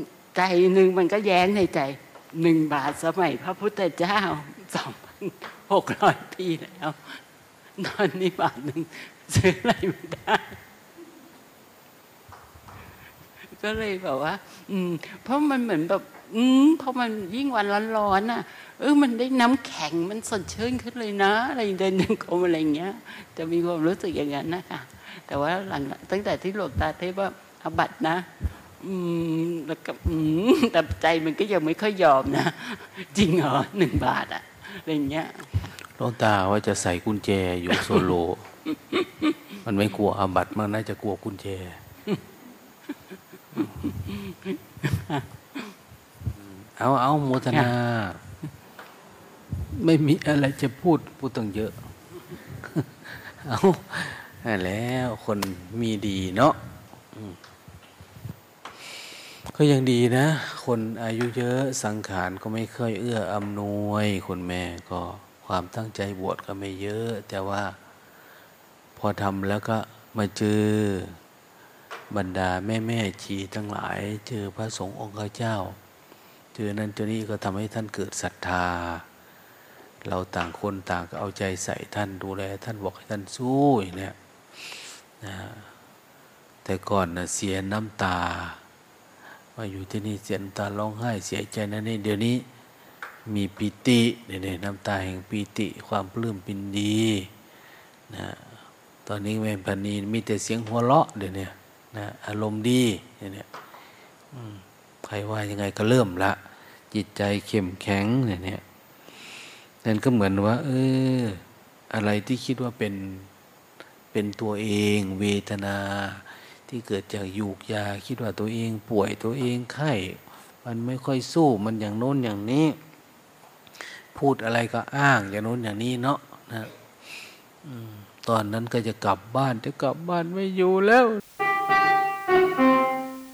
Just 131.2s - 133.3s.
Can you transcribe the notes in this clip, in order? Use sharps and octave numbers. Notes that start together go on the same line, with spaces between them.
G4
G4
F#4
C4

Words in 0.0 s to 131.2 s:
ใจหนึ่งมันก็แย้งในใจหนึ่งบาทสมัยพระพุทธเจ้าสองพันหกร้อยปีแล้วตอนนี้บาทหนึ่งซื้ออะไรไม่ได้ก็เลยแบบว่าอืมเพราะมันเหมือนแบบอืมเพราะมันยิ่งวันร้อนๆน่ะเออมันได้น้ำแข็งมันสดชื่นขึ้นเลยนะ อะไรเดินยังกรมอะไรเงี้ยจะมีความรู้สึกอย่างนั้นนะคะแต่ว่าหลังตั้งแต่ที่หลวงตาเทพว่าอบัตนะแล้วก็อืมแต่ใจมันก็ยังไม่ค่อยยอมนะจริงเหรอหนึ่งบาทอะอะไรเงี้ยหลวงตาว่าจะใส่กุญแจอยู่โซโลมันไม่กลัวอาบัตมันน่าจะกลัวกุญแจเอาเอาโมทนาไม่มีอะไรจะพูดพูดตั้งเยอะเอาแล้วคนมีดีเนาะก็ยังดีนะคนอายุเยอะสังขารก็ไม่เคยเอื้ออำนวยคนแม่ก็ความตั้งใจบวชก็ไม่เยอะ แต่ว่าพอทำแล้วก็มาเจอบรรดาแม่แม่ชีทั้งหลาย เจอพระสงฆ์องค์เจ้าเจอนั้นเจอนี้ก็ทำให้ท่านเกิดศรัทธาเราต่างคนต่างก็เอาใจใส่ท่านดูแล ท่านบอกให้ท่านสู้อย่างเนี้ยนะแต่ก่อนนะเสียน้ำตามาอยู่ที่นี่เสียน้ำตาร้องไห้เสียใจนั่นนี่เดี๋ยวนี้มีปิติเนี่ยน้ำตาแห่งปิติความปลื้มปินดีนะตอนนี้แม่พันนีมีแต่เสียงหัวเราะเดี๋ยวนี้นะอารมณ์ดีเดี๋ยวนี้ใครว่ายังไงก็เริ่มละจิตใจเข้มแข็งเนี่ยเนี่ยนั่นก็เหมือนว่าเอออะไรที่คิดว่าเป็นเป็นตัวเอง เวทนาที่เกิดจากยูกยาคิดว่าตัวเองป่วยตัวเองไข้มันไม่ค่อยสู้มันอย่างโน้นอย่างนี้พูดอะไรก็อ้างอย่างโน้นอย่างนี้เนาะนะตอนนั้นก็จะกลับบ้านจะกลับบ้านไม่อยู่แล้ว